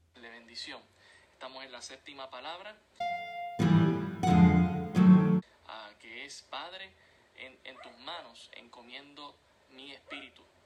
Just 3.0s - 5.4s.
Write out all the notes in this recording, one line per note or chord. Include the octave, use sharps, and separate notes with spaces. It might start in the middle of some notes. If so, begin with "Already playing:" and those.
Already playing: F5
A2 E3 G3 B3
F#5
F2 D3 F3 G#3 F5
D#2 D#3 F#3 A3 C4